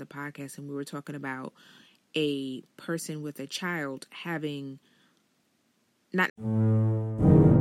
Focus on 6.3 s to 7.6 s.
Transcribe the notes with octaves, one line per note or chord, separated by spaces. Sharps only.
A2
F#1 E2 A#2 D#3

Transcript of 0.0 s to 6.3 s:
the podcast and we were talking about a person with a child having not